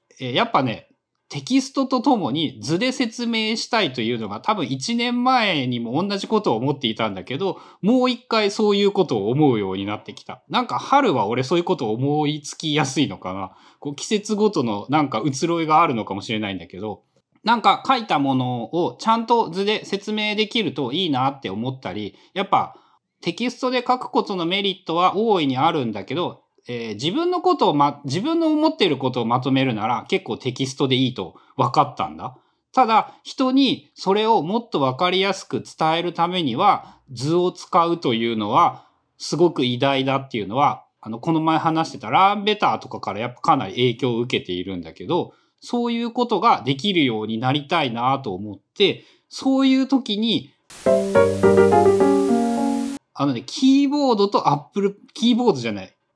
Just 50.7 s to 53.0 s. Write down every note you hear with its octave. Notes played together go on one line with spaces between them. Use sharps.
G3 C5 E5
G2 A#4 C#5
G2 G4 A#4
G4 A#4
G3 F4 G#4
G4
C#4 G4
A#3
C#4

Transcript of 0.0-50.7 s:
やっぱね、テキストとともに図で説明したいというのが多分1年前にも同じことを思っていたんだけど、もう一回そういうことを思うようになってきた。なんか春は俺そういうことを思いつきやすいのかな。こう季節ごとのなんか移ろいがあるのかもしれないんだけど、なんか書いたものをちゃんと図で説明できるといいなって思ったり、やっぱテキストで書くことのメリットは大いにあるんだけど、えー自分のことをま、自分の思っていることをまとめるなら結構テキストでいいと分かったんだ。ただ、人にそれをもっと分かりやすく伝えるためには、図を使うというのは、すごく偉大だっていうのは、あの、この前話してたラーンベターとかからやっぱかなり影響を受けているんだけど、そういうことができるようになりたいなと思って、そういう時に、